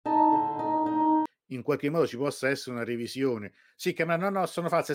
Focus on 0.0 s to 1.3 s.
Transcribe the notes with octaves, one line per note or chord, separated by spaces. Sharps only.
D#4 A5
D3
D#4
D#4